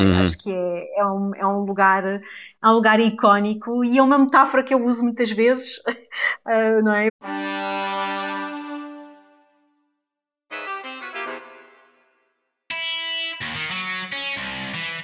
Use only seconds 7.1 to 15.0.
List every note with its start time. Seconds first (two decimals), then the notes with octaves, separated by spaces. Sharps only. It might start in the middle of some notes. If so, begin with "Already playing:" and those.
7.25 G3 D4
10.51 G#2 C#3 B4 D#5 E5
10.67 G4
10.84 C4
11.01 B2 F4 F#4 B4 C#5
11.13 A#3 E4 F4 G4
11.26 E2 C3
12.71 E4
13.41 D#2
13.55 D#3
13.70 F#3
14.13 C#4
14.37 C2
14.74 E3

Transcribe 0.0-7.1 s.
Uhum. Acho que é, é, um, é, um lugar, é um lugar icónico e é uma metáfora que eu uso muitas vezes, uh, não é?